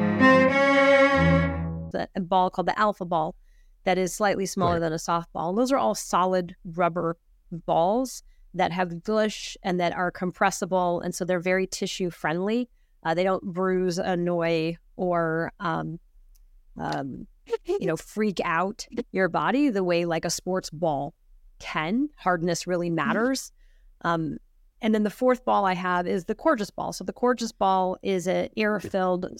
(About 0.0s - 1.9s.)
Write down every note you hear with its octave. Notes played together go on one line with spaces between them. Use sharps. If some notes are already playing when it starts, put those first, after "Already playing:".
Already playing: G#2 F3
C4 C5
C#4 C#5
E2 E3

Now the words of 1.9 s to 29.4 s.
the a ball called the Alpha Ball that is slightly smaller Right. than a softball. And those are all solid rubber balls that have gush and that are compressible. And so they're very tissue friendly. Uh, they don't bruise, annoy, or um, um, you know, freak out your body the way like a sports ball can. Hardness really matters. Um, and then the fourth ball I have is the Coregeous ball. So the Coregeous ball is an air-filled